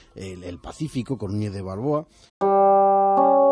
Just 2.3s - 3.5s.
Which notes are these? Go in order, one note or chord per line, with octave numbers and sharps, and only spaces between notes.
G3
C#4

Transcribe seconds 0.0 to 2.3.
el, el Pacífico con Núñez de Balboa.